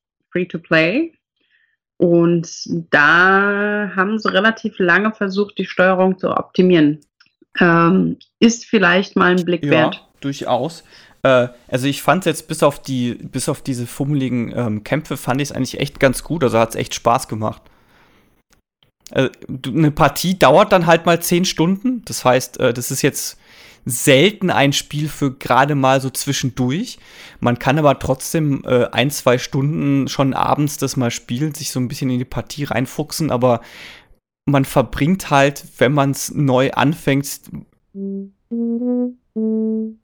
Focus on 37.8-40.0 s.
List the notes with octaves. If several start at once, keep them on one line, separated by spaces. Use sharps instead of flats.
G3
A#3
B3
A3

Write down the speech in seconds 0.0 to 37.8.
free to play. Und da haben sie relativ lange versucht, die Steuerung zu optimieren. Ähm, ist vielleicht mal ein Blick ja, wert. Durchaus. Äh, also ich fand jetzt bis auf die, bis auf diese fummeligen ähm, Kämpfe fand ich es eigentlich echt ganz gut. Also hat es echt Spaß gemacht. Äh, eine Partie dauert dann halt mal zehn Stunden. Das heißt, äh, das ist jetzt selten ein Spiel für gerade mal so zwischendurch. Man kann aber trotzdem äh, ein, zwei Stunden schon abends das mal spielen, sich so ein bisschen in die Partie reinfuchsen, aber man verbringt halt, wenn man es neu anfängt,